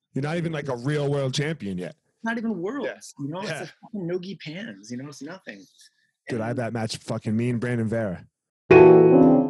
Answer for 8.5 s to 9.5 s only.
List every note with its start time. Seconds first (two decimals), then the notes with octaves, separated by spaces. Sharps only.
8.71 A#2 E3 F#4 G4 A4 D#7
9.10 C#3 C4 D4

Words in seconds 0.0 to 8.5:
You're not even like a real world champion yet. Not even worlds. You know, Yeah. it's a fucking nogi pans. You know, it's nothing. Dude, I had that match fucking me and Brandon Vera.